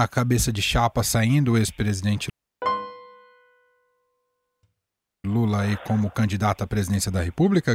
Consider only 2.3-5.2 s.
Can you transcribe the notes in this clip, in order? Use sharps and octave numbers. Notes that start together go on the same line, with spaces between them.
B4 C6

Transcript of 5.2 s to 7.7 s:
Lula aí como candidato à presidência da República,